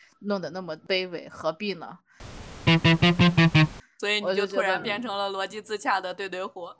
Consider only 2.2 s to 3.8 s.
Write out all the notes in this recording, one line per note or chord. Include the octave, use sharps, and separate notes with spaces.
E3
E3
F3
F3
E3
D#3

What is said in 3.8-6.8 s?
所以你就突然变成了逻辑自洽的对对虎。